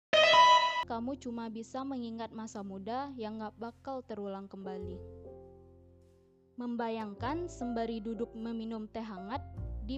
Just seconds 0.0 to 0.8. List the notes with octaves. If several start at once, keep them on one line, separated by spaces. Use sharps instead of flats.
D#5
E5
B5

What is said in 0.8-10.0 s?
kamu cuma bisa mengingat masa muda yang nggak bakal terulang kembali. Membayangkan sembari duduk meminum teh hangat di